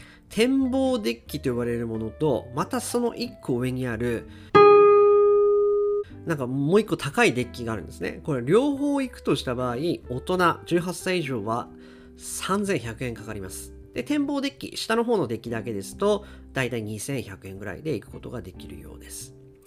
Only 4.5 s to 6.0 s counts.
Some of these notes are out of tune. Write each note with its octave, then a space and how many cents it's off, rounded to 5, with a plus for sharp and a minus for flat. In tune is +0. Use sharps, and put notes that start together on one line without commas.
G#4 -20